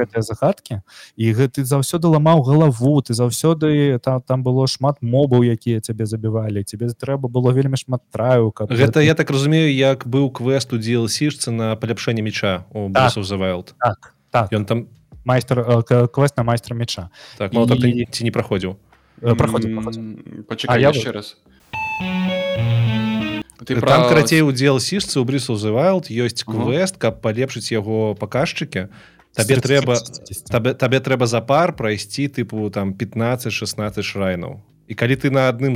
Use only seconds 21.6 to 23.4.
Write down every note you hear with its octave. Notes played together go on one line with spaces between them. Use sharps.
A5
F#3
C#5
A#2
A3
D#4